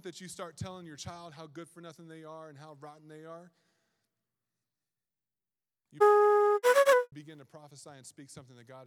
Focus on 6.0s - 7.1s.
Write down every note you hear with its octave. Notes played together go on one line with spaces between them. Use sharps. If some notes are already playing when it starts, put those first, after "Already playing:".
Already playing: G#4
B4
C#5
C#5
B4